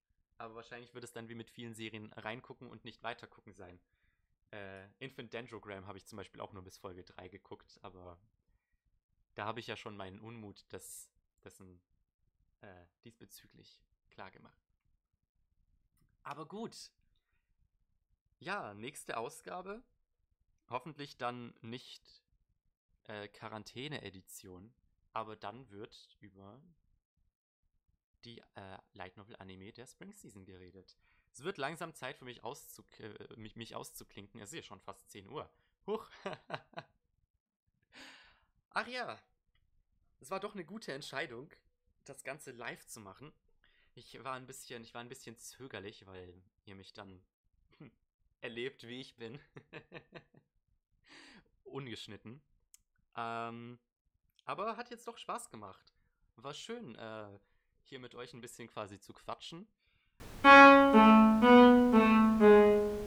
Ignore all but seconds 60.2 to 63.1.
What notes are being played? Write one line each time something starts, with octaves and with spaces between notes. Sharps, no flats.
C#4
A3
B3
A3
G#3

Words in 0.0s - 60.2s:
Aber wahrscheinlich wird es dann wie mit vielen Serien reingucken und nicht weitergucken sein. Äh, Infant Dendrogram habe ich zum Beispiel auch nur bis Folge 3 geguckt, aber da habe ich ja schon meinen Unmut des, dessen äh, diesbezüglich klar gemacht. Aber gut. Ja, nächste Ausgabe. Hoffentlich dann nicht äh, Quarantäne-Edition, aber dann wird über die äh, Light Novel Anime der Spring Season geredet. Es wird langsam Zeit für mich, auszu äh, mich, mich auszuklinken. Es ist ja schon fast 10 Uhr. Huch. Ach ja, es war doch eine gute Entscheidung, das Ganze live zu machen. Ich war ein bisschen, ich war ein bisschen zögerlich, weil ihr mich dann erlebt, wie ich bin. Ungeschnitten. Ähm, aber hat jetzt doch Spaß gemacht. War schön, äh, hier mit euch ein bisschen quasi zu quatschen.